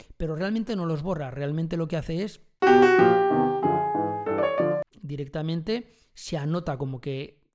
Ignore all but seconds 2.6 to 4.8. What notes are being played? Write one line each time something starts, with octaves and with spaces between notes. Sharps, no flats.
F#4
E2 B2 G4
F#4
A#2 F3 G4
E2 C3 D#3
F#2 D3 F3 G#4
G#2 E3
G2 E3 A4
D5
C#5
D3 F3 D5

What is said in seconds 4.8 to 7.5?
directamente se anota como que